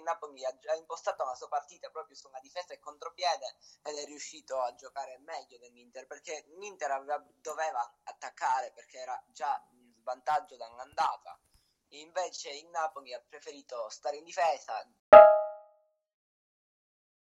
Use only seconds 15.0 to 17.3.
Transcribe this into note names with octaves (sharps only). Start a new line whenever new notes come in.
D#5 E5 G#5 F6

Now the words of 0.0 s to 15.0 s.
Napoli ha, ha impostato la sua partita proprio su una difesa e contropiede ed è riuscito a giocare meglio dell'Inter perché l'Inter aveva, doveva attaccare perché era già in svantaggio dall'andata invece il Napoli ha preferito stare in difesa,